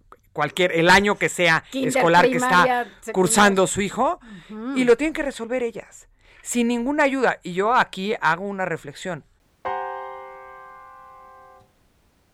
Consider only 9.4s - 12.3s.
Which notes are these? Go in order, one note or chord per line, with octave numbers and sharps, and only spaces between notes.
G4 C5 F#5 G#5 A#5 C6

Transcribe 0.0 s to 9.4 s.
cualquier el año que sea escolar que está cursando su hijo y lo tienen que resolver ellas sin ninguna ayuda. Y yo aquí hago una reflexión.